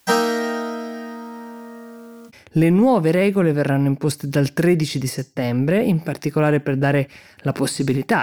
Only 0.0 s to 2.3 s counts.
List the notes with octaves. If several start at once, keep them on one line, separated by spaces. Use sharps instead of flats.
A#3 D#4 A#4 E5 G5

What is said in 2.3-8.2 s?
Le nuove regole verranno imposte dal 13 di settembre, in particolare per dare la possibilità